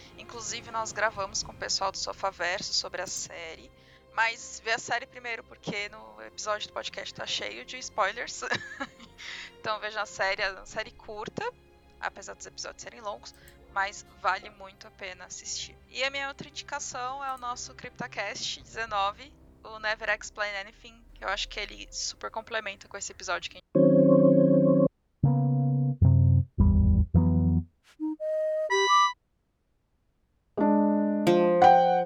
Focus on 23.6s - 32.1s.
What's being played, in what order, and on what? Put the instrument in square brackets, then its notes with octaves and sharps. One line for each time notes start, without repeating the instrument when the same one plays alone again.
[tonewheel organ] D#3 F#3 C4 C#4 C5 C#5
[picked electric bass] C#3 A#3 B3
F#2 C3
D1 G#1 E2 G3
F2 E3 F#3 B3
[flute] D#4
D#5
[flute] G4 [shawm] B5
[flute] D6
[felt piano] G#3 D4
[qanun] F3
[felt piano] F#5 G5